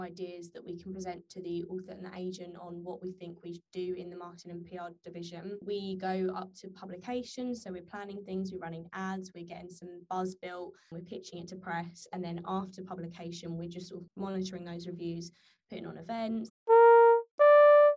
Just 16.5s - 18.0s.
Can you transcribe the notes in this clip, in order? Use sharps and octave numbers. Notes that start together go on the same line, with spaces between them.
A#4
D5